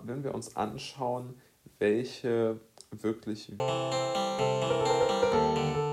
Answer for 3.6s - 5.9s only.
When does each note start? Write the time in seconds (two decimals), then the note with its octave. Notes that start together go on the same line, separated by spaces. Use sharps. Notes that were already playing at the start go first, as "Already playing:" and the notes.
Already playing: C3 A4
3.68 E3
3.92 C4
4.15 G3
4.38 C3 A4
4.62 E3
4.70 A#4
4.80 A4
4.86 C4 A#4
5.01 A#4
5.09 G3
5.23 A#4
5.32 D#2 A4
5.56 D3
5.74 A4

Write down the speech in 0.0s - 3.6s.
wenn wir uns anschauen, welche wirklich